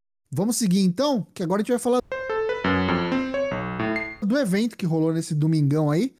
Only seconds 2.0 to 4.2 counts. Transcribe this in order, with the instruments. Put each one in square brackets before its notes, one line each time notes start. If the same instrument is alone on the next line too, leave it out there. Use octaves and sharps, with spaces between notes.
[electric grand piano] C5
A4
B4
F#2
F2
C4
C#5
B1
A2
C7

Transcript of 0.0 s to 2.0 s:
Vamos seguir então, que agora a gente vai falar